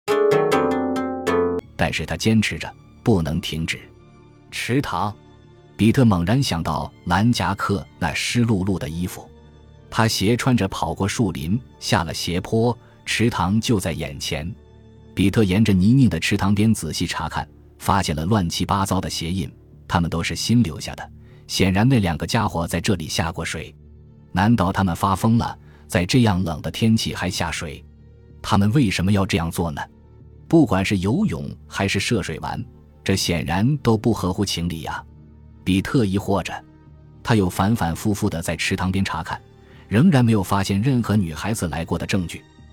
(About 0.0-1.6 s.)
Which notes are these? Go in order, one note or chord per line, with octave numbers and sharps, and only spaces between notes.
G#3 A3 D4
D#3 F#3 A3
F2 F#3 B3 C4 D4
D4
C4
F2 A3 B3